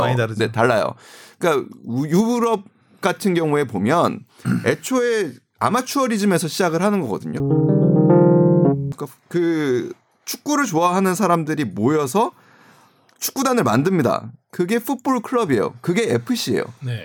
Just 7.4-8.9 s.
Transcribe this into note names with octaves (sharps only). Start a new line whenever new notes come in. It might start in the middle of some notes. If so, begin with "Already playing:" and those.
Already playing: C#3
D#3
G3
F3
D#3
F3
C#3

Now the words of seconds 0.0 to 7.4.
많이 다르죠. 네, 달라요. 그러니까 우- 유럽 같은 경우에 보면 애초에 아마추어리즘에서 시작을 하는 거거든요.